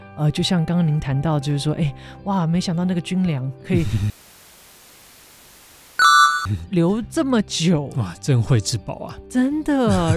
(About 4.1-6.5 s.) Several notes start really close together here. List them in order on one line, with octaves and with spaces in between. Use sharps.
F#6 E6 D6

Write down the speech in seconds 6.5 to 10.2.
留这么久，哇，真会之宝啊，真的。